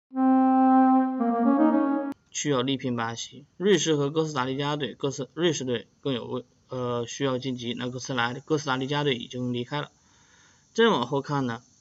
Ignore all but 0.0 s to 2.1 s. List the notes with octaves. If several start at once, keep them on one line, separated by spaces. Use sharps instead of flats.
C4
A#3
A#3
C#4
D#4
C#4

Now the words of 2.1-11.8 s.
需要力拼巴西，瑞士和哥斯达黎加队，哥斯瑞士队更有呃需要晋级，那哥斯达哥斯达黎加队已经离开了。再往后看呢，